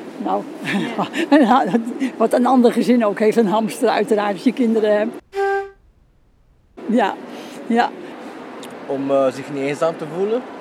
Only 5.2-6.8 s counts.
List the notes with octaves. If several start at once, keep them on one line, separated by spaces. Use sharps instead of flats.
G4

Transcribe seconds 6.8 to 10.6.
Ja, ja. om eh, zich niet eenzaam te voelen,